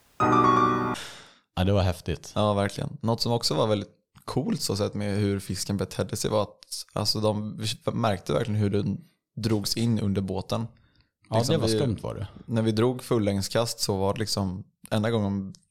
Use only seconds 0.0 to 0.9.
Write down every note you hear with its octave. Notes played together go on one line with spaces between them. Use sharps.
B1 B2 G3 D#6
D6
C#6
D6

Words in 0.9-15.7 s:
Ja, det var häftigt. Ja, verkligen. Något som också var väldigt coolt så sett med hur fisken betedde sig var att alltså, de märkte verkligen hur den drogs in under båten. Ja, Liksom det var vi- skumt var det. När vi drog fullängdskast så var det liksom enda gången